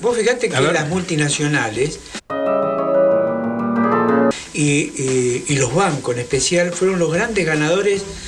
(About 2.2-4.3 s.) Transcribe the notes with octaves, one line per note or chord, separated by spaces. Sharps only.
C#3 D#5
G3 E5
E3 D#5
C#3 C#5
G3 B4
A#2
G3
A#2
G3
A#2 G4
G#4
F3 A4
C#3 G#4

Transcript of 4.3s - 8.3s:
y, los bancos en especial fueron los grandes ganadores